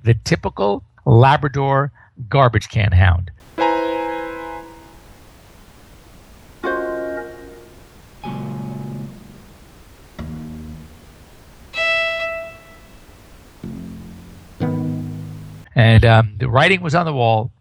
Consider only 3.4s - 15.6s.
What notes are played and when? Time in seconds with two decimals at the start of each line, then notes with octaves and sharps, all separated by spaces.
3.58 E4 B4 C5 G#5 A#5
6.64 C#4 F4 F#4 A#4 C5 D#5
8.24 C#2 A#2 F#3 G3 G#5
10.19 D#2
11.74 E5
13.63 F1
14.60 G#2 D#3 B3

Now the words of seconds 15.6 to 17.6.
And um, the writing was on the wall.